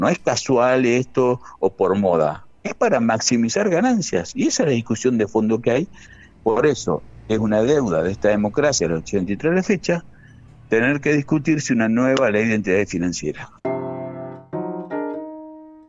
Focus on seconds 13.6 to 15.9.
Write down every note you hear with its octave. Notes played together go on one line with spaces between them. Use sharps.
G2 C3 F3 G4 E5 C7
F3 F#3 D#4
D4 G#4 A#4 D#5
D#4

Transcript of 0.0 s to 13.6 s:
No es casual esto o por moda es para maximizar ganancias. Y esa es la discusión de fondo que hay. Por eso es una deuda de esta democracia, la 83 de fecha, tener que discutirse una nueva ley de entidades financieras.